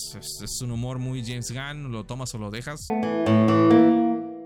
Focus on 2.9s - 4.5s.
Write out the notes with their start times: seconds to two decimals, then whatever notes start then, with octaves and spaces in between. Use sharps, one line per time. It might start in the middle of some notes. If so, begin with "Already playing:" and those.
Already playing: A3 B3
3.03 E3
3.26 A2
3.48 E3
3.71 A#3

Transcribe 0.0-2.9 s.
es, es un humor muy James Gunn lo tomas o lo dejas.